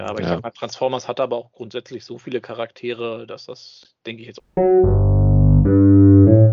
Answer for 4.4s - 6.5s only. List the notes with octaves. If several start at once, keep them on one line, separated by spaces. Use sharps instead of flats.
F#3
G1
G2
A2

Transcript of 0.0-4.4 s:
Ja, aber ja. ich sag Transformers hat aber auch grundsätzlich so viele Charaktere, dass das, denke ich, jetzt